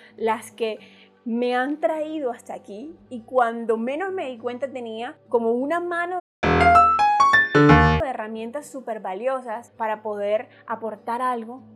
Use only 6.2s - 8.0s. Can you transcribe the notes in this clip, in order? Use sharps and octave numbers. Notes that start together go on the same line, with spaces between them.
E1
F5
E6
G#5
C#6
A6
D3
D#2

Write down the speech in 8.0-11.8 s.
de herramientas súper valiosas para poder aportar algo